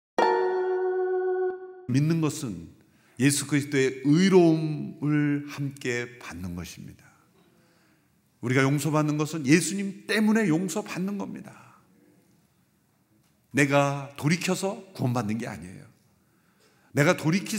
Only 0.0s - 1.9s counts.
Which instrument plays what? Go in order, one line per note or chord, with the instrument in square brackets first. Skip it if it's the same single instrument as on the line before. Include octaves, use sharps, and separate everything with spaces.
[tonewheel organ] F#4 [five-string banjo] A#4 A5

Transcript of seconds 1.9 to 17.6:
믿는 것은 예수 그리스도의 의로움을 함께 받는 것입니다. 우리가 용서받는 것은 예수님 때문에 용서받는 겁니다. 내가 돌이켜서 구원받는 게 아니에요. 내가 돌이킬